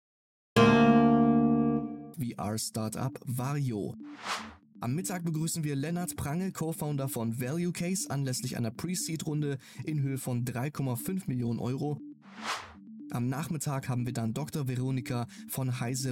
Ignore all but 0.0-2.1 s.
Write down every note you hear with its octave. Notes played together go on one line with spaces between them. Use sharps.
D2 A#3 C5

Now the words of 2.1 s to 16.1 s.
VR-Startup Vario. Am Mittag begrüßen wir Lennart Prange, Co-Founder von Value Case, anlässlich einer Pre-Seed-Runde in Höhe von 3,5 Millionen Euro. Am Nachmittag haben wir dann Dr. Veronika von Heise